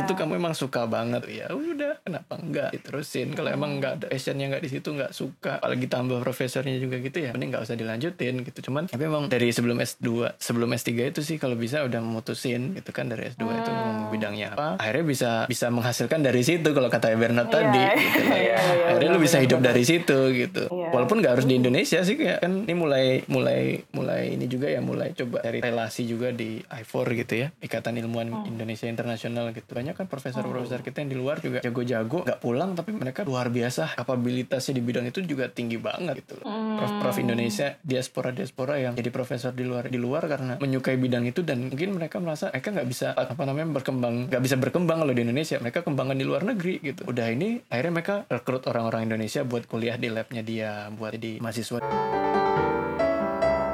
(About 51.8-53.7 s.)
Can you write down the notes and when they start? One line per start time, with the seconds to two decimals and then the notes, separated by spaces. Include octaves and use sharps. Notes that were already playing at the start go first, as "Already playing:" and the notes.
Already playing: C#3 C#4 F4 A4 A#4 C#5
51.91 G3 A4
52.13 D4 G4
52.24 A4
52.34 G3 G4
52.45 A4
52.56 E2 A#4
52.78 E3
52.99 C#4 E5
53.20 G3
53.42 C#2 E5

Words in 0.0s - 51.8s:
tuh kamu emang suka banget ya udah kenapa enggak diterusin kalau emang nggak ada passionnya nggak di situ nggak suka apalagi tambah profesornya juga gitu ya mending nggak usah dilanjutin gitu cuman tapi emang dari sebelum S2 sebelum S3 itu sih kalau bisa udah memutusin gitu kan dari S2 itu mau bidangnya apa akhirnya bisa bisa menghasilkan dari situ kalau kata Bernard Iya. tadi gitu lah. Iya, iya, akhirnya lu benar, bisa hidup dari situ gitu Iya. walaupun nggak harus di Indonesia sih kayak kan ini mulai mulai mulai ini juga ya mulai coba cari relasi juga di I4 gitu ya Ikatan Ilmuwan Oh. Indonesia Internasional gitu. Banyak kan profesor-profesor kita yang di luar juga jago-jago nggak pulang tapi mereka luar biasa. Kapabilitasnya di bidang itu juga tinggi banget gitu loh. Hmm. prof-prof Indonesia diaspora-diaspora yang jadi profesor di luar di luar karena menyukai bidang itu dan mungkin mereka merasa mereka nggak bisa apa namanya berkembang nggak bisa berkembang kalau di Indonesia. Mereka kembangkan di luar negeri gitu. Udah ini akhirnya mereka rekrut orang-orang Indonesia buat kuliah di labnya dia buat jadi mahasiswa